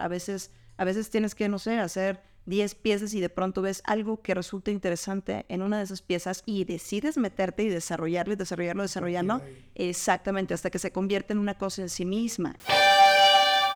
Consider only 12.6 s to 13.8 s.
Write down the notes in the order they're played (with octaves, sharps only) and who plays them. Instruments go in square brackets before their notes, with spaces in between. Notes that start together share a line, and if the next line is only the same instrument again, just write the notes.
[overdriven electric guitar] D5 [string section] G5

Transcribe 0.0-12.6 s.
A veces, a veces tienes que, no sé, hacer 10 piezas y de pronto ves algo que resulta interesante en una de esas piezas y decides meterte y desarrollarlo y desarrollarlo, desarrollarlo. Exactamente, hasta que se convierte en una cosa en sí misma.